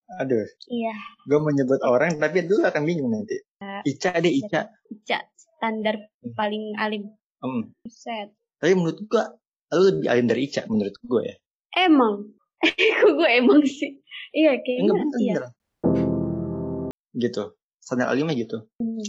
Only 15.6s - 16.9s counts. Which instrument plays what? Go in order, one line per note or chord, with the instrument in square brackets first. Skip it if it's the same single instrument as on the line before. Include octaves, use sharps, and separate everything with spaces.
[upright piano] F2 C3 E3 G#3